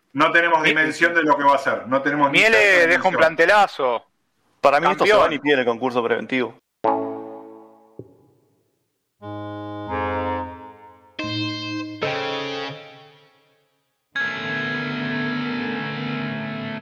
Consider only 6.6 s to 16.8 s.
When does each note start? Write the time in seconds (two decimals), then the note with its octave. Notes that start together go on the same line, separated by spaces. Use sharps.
6.84 A2 C#4
9.22 G#2 G#3
9.88 F2 G#2 A#5
11.19 A2 D#4 C5
12.03 C#3 A4 C5 D#5 G5
14.16 D3 A3 B3 C#4 A#4 G#6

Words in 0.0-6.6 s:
No tenemos dimensión de lo que va a hacer. No tenemos Miele deja un plantelazo. Para mí esto se va ni pide el concurso preventivo.